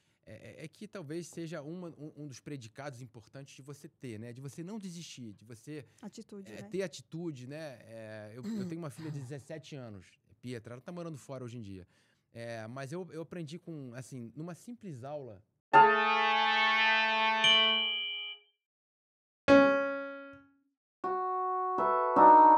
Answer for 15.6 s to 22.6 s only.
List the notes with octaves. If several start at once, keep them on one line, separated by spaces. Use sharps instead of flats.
A3 G#4 F5 A5
D7 F#7 G7
C#4
F#4
A4 B4 E5
D4 D#4 F#4 A4